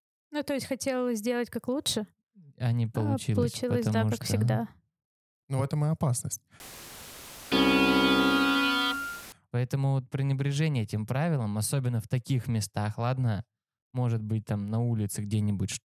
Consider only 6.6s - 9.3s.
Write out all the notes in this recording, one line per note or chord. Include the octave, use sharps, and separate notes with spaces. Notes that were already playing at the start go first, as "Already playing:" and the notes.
C2 B3 C#4 F6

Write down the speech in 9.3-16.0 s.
Поэтому вот пренебрежение этим правилам, особенно в таких местах, ладно, может быть там на улице где-нибудь,